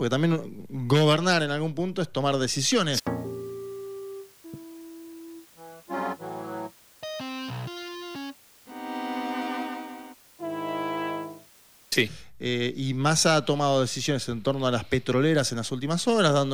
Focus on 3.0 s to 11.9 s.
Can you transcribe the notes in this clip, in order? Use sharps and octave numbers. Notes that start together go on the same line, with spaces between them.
F2 A#2 C#4 D#5
G4
E4
E3
F2 F#3 G3 C#4 F4
A2 E3 F#3
D#5
C4
B1
F4
C#4
B3 C4 D#4 G4 F#5
G#2 D#3 E4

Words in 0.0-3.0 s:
Porque también gobernar en algún punto es tomar decisiones.